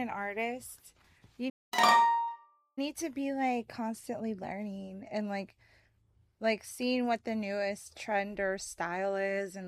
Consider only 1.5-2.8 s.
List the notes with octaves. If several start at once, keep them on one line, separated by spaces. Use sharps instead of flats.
B5
A#5
D6
A#5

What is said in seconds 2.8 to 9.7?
need to be like constantly learning and like like seeing what the newest trend or style is and